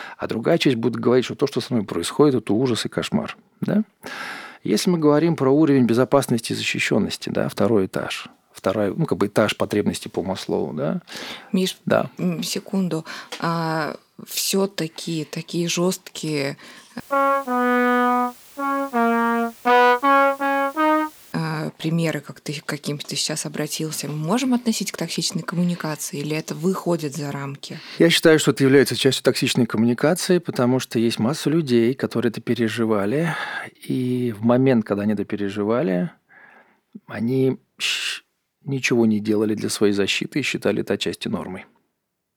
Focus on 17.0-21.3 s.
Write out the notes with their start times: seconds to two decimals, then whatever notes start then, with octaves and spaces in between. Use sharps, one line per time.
17.11 C#4
17.48 B3
18.58 C#4
18.94 A#3
19.67 B3
20.04 C#4
20.40 C#4
20.77 D#4